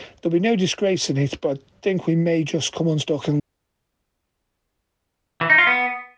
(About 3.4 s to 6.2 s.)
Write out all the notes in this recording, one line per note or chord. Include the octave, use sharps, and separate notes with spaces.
E3
D#4
F4
B3